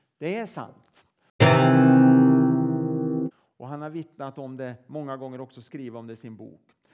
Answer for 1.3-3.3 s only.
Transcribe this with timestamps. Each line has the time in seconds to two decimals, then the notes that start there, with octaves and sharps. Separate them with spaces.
1.40 C3 D#3 E3